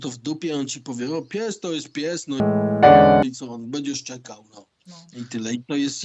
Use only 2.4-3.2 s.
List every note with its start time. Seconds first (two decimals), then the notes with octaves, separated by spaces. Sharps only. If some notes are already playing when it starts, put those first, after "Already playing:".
Already playing: A2 E3 G#3
2.83 E2 D3 G#3 C#4 D5 F#5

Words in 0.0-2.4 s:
to w dupie, on ci powie, o pies to jest pies, no